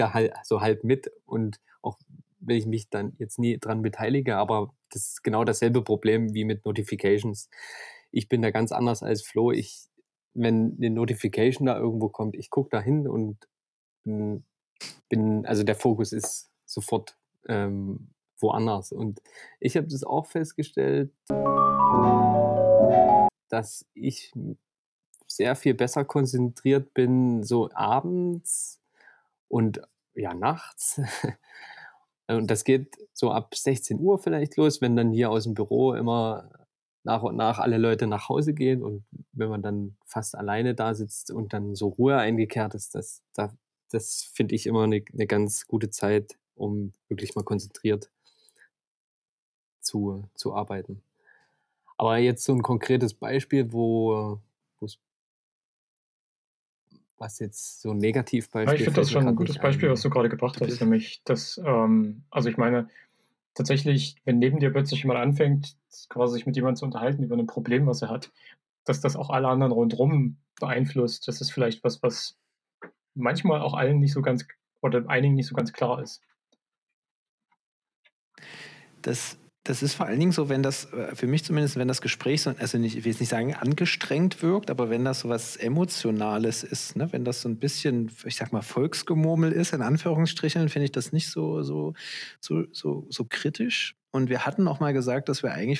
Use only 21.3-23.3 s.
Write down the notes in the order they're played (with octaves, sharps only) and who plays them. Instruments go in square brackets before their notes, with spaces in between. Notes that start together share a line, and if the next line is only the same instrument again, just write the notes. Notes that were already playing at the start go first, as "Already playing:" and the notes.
Already playing: [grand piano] C#3 G#3 C#4
[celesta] C#6
D6
C#6
B5
[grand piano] A2 F#3 B3 D4 [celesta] A5
[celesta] F#5
F#5
D5
C#5
[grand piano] B2 G#3 D4 [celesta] E5
[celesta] E5
F#5
G#5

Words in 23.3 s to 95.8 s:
dass ich sehr viel besser konzentriert bin, so abends und ja, nachts. Und das geht so ab 16 Uhr vielleicht los, wenn dann hier aus dem Büro immer nach und nach alle Leute nach Hause gehen und wenn man dann fast alleine da sitzt und dann so Ruhe eingekehrt ist, das, das, das finde ich immer eine, eine ganz gute Zeit, um wirklich mal konzentriert zu, zu arbeiten. Aber jetzt so ein konkretes Beispiel, wo was jetzt so ein Negativbeispiel. Ja, ich finde das schon ein gutes Beispiel, was du gerade gebracht hast, nämlich, dass, ähm, also ich meine, tatsächlich, wenn neben dir plötzlich jemand anfängt, quasi sich mit jemandem zu unterhalten über ein Problem, was er hat, dass das auch alle anderen rundherum beeinflusst. Das ist vielleicht was, was manchmal auch allen nicht so ganz oder einigen nicht so ganz klar ist. Das das ist vor allen Dingen so, wenn das, äh, für mich zumindest, wenn das Gespräch so, also nicht, ich will jetzt nicht sagen angestrengt wirkt, aber wenn das so was Emotionales ist, ne, wenn das so ein bisschen, ich sag mal, Volksgemurmel ist, in Anführungsstrichen, finde ich das nicht so, so, so, so, so kritisch. Und wir hatten auch mal gesagt, dass wir eigentlich